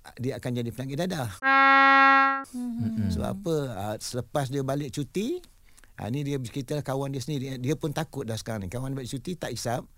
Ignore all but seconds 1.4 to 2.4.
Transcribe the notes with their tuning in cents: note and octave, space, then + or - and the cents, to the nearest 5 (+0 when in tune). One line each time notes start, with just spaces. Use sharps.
C#4 -35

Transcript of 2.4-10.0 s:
Hmm. Sebab apa? Uh, selepas dia balik cuti, Ha, ni dia bercerita kawan dia sendiri. Dia pun takut dah sekarang ni. Kawan balik cuti tak isap.